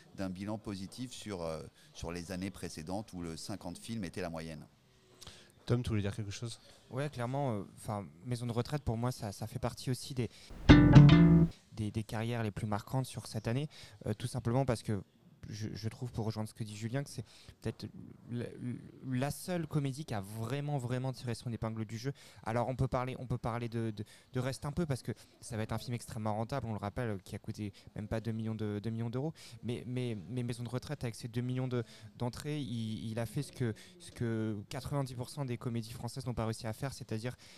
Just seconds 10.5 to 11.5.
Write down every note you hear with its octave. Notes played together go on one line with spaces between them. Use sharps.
F#1 B2 E3 D4
A1 C#3 F#3
D2 E3 F3 D4